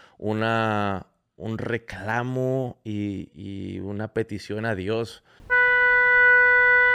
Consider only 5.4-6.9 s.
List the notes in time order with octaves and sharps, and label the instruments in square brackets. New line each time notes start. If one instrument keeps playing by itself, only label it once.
[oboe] B4